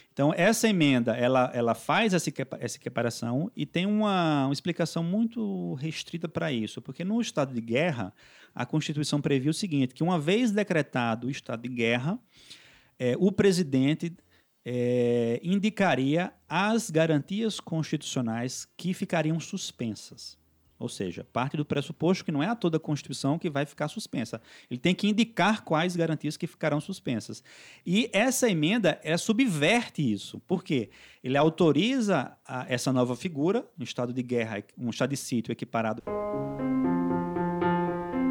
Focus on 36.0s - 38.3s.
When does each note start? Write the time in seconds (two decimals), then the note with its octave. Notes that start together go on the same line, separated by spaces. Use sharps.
36.07 G#3
36.33 C#3
36.59 C4
36.84 F3
37.10 F3
37.36 F3
37.61 F3
37.87 F3
38.13 C4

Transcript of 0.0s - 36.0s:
Então, essa emenda, ela, ela faz essa, essa equiparação e tem uma, uma explicação muito restrita para isso, porque no estado de guerra, a Constituição previa o seguinte, que uma vez decretado o estado de guerra, é, o presidente é, indicaria as garantias constitucionais que ficariam suspensas. Ou seja, parte do pressuposto que não é a toda a Constituição que vai ficar suspensa. Ele tem que indicar quais garantias que ficarão suspensas. E essa emenda subverte isso. Por quê? Ele autoriza a, essa nova figura, um estado de guerra, um estado de sítio equiparado